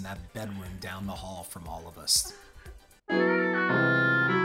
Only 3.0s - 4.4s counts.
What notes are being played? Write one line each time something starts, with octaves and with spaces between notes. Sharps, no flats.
F#3 B3 E4 G#4
A4
A#4
A4
F#4
C2 C3 E3 G#3 F4
F#3 E4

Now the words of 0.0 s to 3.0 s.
that bedroom down the hall from all of us.